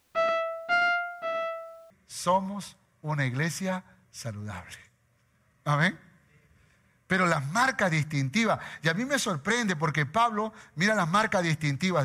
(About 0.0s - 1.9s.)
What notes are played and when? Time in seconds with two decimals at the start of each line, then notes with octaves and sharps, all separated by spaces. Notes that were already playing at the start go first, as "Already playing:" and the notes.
0.16 E5
0.70 F5
1.23 E5